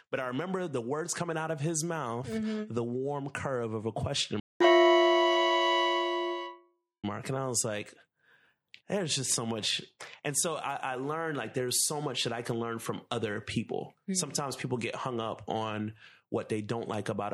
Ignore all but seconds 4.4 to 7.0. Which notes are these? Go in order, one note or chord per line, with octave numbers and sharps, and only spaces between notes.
F4 C#5 E5 B5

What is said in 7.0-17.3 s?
mark, and I was like, "There's just so much." And so I, I learned like there's so much that I can learn from other people. Mm-hmm. Sometimes people get hung up on what they don't like about